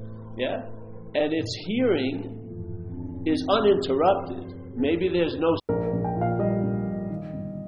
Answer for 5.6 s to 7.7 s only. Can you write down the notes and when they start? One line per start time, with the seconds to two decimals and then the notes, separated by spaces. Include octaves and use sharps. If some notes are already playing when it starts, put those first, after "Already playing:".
5.69 A#1 A#4
5.86 A#4
5.93 A#1
6.04 G5
6.16 A#2
6.21 F5
6.39 G3 D#5
6.63 A#1
6.86 A#2
7.10 D#3
7.33 G1